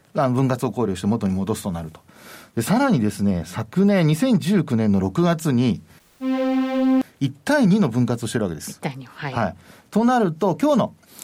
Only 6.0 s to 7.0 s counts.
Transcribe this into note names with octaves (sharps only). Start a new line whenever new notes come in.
C4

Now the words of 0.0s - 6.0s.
分割を考慮して元に戻すとなると。で、さらにですね、昨年、2019年の6月に、